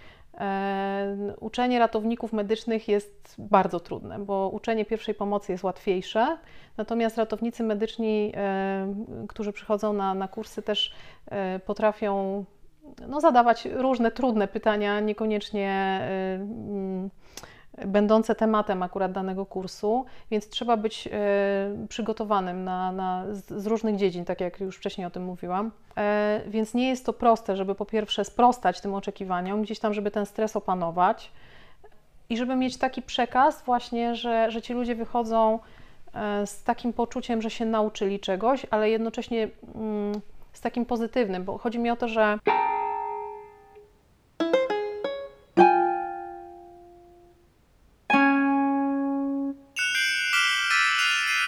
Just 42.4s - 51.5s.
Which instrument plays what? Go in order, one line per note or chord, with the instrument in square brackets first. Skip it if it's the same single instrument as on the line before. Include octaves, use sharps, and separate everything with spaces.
[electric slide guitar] G#4 G5 A5 A#5
[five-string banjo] E4
C5
G#4
C#5
[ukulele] F4 G5 G#5
[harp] C#4 G#5
[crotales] F#6 C#7 E7 F7
G6 C7 D7 F#7
D6 F6 B6 D7 E7 G7
D6 E6 A6 B6 D#7
F#6 C7 F7
C7 D#7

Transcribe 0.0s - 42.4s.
E, uczenie ratowników medycznych jest bardzo trudne, bo uczenie pierwszej pomocy jest łatwiejsze, natomiast ratownicy medyczni, e, którzy przychodzą na, na kursy, też e, potrafią no, zadawać różne trudne pytania, niekoniecznie będące tematem akurat danego kursu, więc trzeba być e, przygotowanym na, na, z, różnych dziedzin, tak jak już wcześniej o tym mówiłam. E, więc nie jest to proste, żeby po pierwsze sprostać tym oczekiwaniom, gdzieś tam, żeby ten stres opanować i żeby mieć taki przekaz właśnie, że, że ci ludzie wychodzą e, z takim poczuciem, że się nauczyli czegoś, ale jednocześnie mm, z takim pozytywnym, bo chodzi mi o to, że